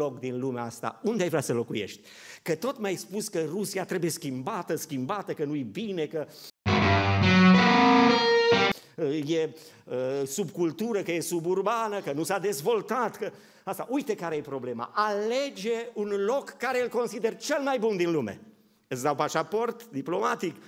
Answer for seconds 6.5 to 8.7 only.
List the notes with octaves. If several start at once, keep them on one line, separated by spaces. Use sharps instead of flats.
G#2 F#4
G2
F#3
A#3 B4
A#4
G3